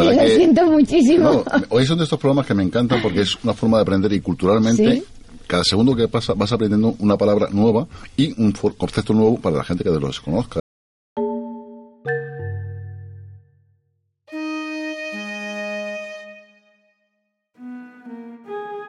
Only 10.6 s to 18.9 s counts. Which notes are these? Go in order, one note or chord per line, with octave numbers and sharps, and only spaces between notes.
A#3 G#4 D5 A5
C#3 A#4 F#5 G6 A6
G2
D#4 D#5
G#3
B3
A#3
G#4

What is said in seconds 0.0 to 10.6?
La y verdad lo que- siento muchísimo. No, hoy son de estos programas que me encantan porque es una forma de aprender y culturalmente Sí. Cada segundo que pasa vas aprendiendo una palabra nueva y un concepto nuevo para la gente que los conozca.